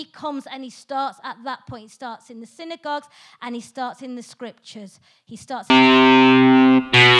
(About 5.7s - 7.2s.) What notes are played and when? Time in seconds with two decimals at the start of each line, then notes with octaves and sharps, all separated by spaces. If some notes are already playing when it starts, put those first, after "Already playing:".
Already playing: C3
6.94 B2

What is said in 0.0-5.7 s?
comes and he starts at that point. He starts in the synagogues and he starts in the scriptures. He starts